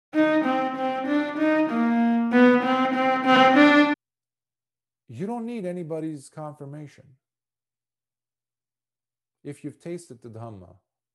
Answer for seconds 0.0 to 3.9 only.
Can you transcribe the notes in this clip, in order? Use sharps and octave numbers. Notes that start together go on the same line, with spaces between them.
D#4
C4
C4
D4
D#4
A#3
B3
C4
C4
C4
D4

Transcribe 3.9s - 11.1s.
you don't need anybody's confirmation. If you've tasted the Dhamma,